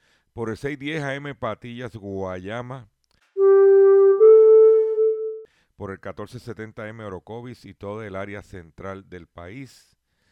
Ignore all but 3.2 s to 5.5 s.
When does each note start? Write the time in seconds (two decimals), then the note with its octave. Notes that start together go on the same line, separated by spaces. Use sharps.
3.37 G4
4.19 A4